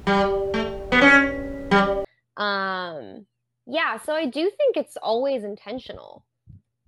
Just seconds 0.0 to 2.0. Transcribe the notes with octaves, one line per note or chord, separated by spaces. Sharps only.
G3
A3
B3
C#4
G3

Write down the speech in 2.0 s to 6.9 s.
Um, yeah, so I do think it's always intentional.